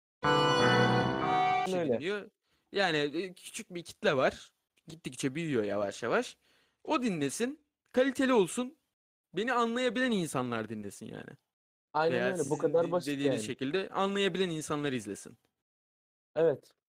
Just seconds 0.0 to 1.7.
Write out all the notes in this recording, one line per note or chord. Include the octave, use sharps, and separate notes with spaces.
C2 D3 B4 F#6
B2 F#3 A3
D#3 G4 F#5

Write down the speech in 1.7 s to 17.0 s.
kişi öyle. dinliyor? Yani e, küçük bir kitle var. Gittikçe büyüyor yavaş yavaş. O dinlesin. Kaliteli olsun. Beni anlayabilen insanlar dinlesin yani. Aynen Veya öyle. Bu kadar basit dediğiniz yani. şekilde anlayabilen insanlar izlesin. Evet.